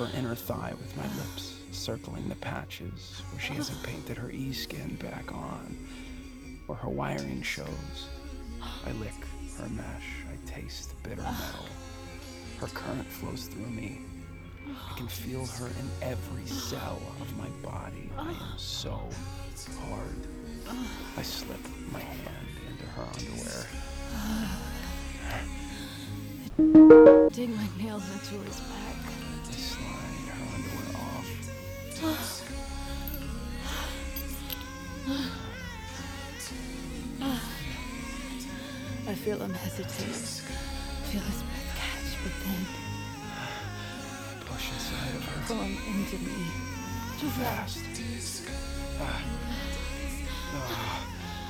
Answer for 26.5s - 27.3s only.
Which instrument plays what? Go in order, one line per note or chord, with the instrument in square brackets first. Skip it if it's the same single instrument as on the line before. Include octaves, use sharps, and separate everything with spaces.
[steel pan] D#4
D#4
A#4
C#5